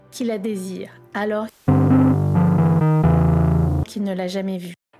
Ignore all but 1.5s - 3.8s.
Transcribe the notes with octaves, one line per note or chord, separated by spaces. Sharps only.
G2 D3 C4
C4
F3
E3
D#3
E2 C#3 E3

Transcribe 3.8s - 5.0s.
qu'il ne l'a jamais vue.